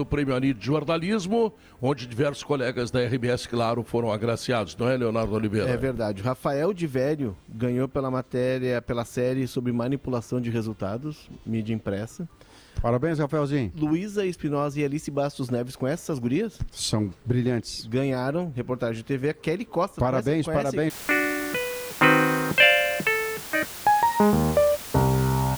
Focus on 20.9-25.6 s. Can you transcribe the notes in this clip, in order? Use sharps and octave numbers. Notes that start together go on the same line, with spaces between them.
D4 F#4
B4
D#3 C4 F#4 B4
C5 D5 F5
A4
D#4 D5
G#5
A#5
G#3
D#2
D5
C2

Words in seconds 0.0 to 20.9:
Prêmio Ani de Jornalismo, onde diversos colegas da RBS, claro, foram agraciados, não é, Leonardo Oliveira? É verdade. Rafael de Velho ganhou pela matéria, pela série sobre manipulação de resultados, mídia impressa. Parabéns, Rafaelzinho. Luísa Espinosa e Alice Bastos Neves, conhece essas gurias? São brilhantes. Ganharam reportagem de TV. A Kelly Costa. Parabéns, conhece? parabéns,